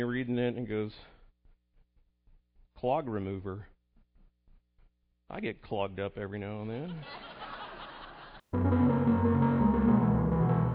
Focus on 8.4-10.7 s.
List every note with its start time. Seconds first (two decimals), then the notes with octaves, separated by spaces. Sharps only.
8.53 F#2 B3
8.65 C#4
8.72 B3
8.80 C#3
8.89 A#3
9.07 F#2 A#3
9.25 A#3
9.34 C#3
9.42 A#3
9.60 C#2 G#3
9.74 A#3
9.87 B2 G#3
10.00 E3
10.14 C#2 E3
10.31 E3
10.40 B2
10.49 E3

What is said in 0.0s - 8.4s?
you're reading it and it goes, clog remover. I get clogged up every now and then.